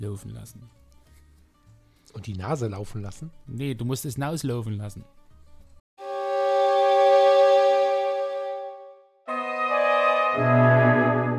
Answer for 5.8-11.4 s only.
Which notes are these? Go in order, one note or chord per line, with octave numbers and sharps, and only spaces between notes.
G4 C#5
B3 C5 D#5
D5 G#5
B2 D4 G#4 E5